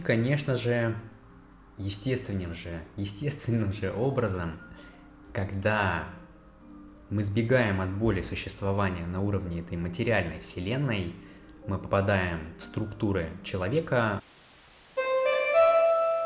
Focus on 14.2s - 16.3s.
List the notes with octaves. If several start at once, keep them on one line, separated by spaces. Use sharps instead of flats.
C5
D5
E5